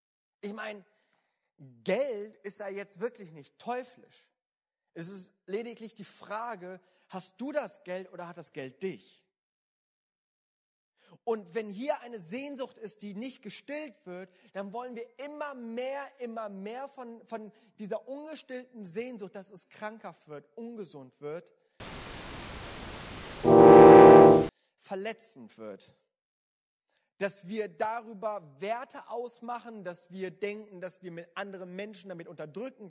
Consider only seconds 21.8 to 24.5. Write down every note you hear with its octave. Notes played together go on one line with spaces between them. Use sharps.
A#2 D#3 E3 E4 G4